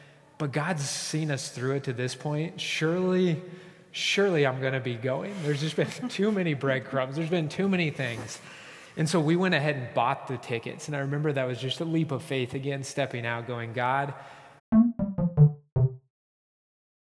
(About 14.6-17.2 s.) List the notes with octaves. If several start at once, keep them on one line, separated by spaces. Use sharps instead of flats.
A3
A#3
G3
F3
D3
C3